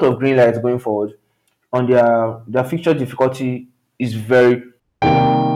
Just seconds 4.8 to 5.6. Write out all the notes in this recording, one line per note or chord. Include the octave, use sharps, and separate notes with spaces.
C3 D#3 G3 A#3 G5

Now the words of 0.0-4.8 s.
of green lights going forward. On their their fixture difficulty is very